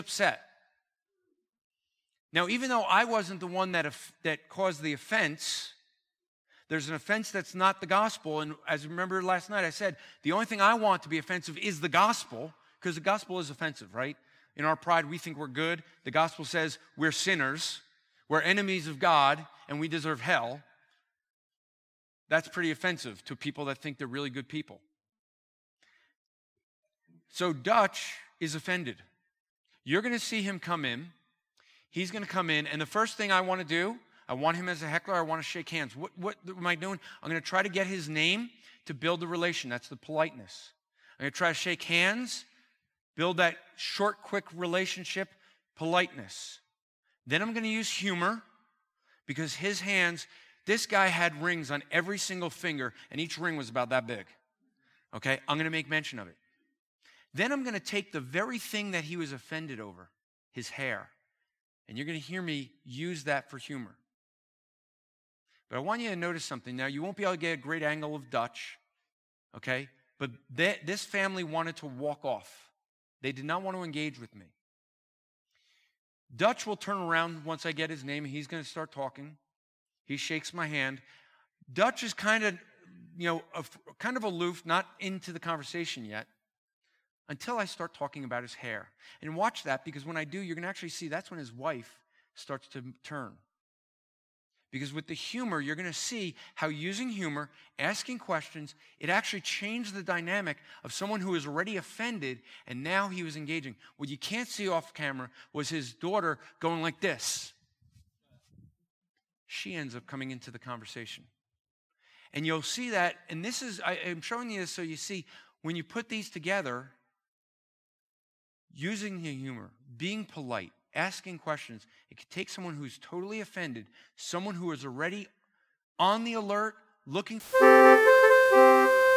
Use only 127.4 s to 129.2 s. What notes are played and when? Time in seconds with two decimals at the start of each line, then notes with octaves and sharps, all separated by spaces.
127.54 C5
127.61 C4 G4 A4
127.84 A4
128.06 C5
128.23 A4
128.29 C5
128.52 C4 G4